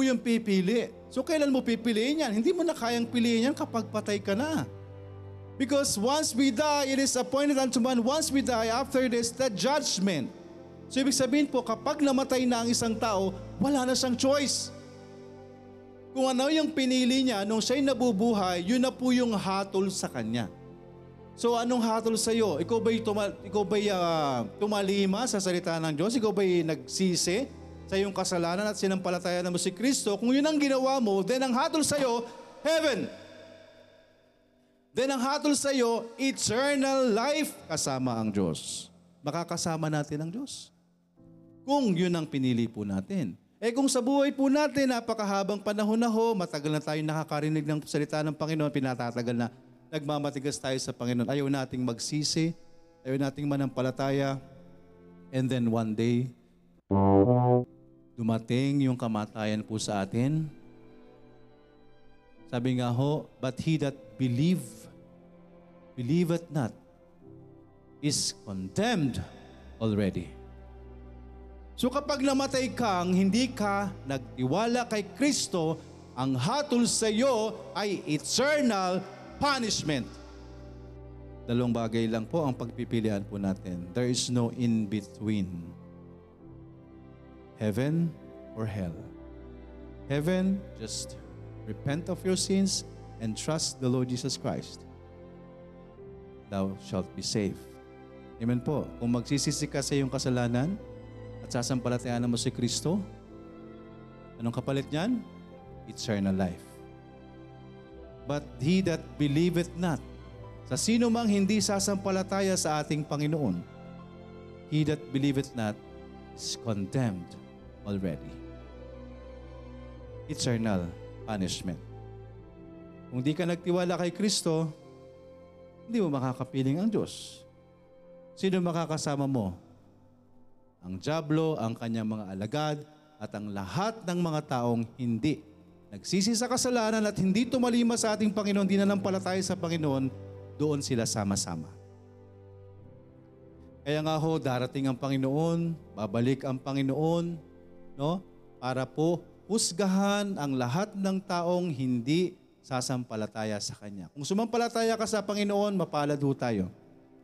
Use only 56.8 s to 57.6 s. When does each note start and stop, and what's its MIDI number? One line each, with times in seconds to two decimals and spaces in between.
56.91 57.23 43
57.25 57.55 47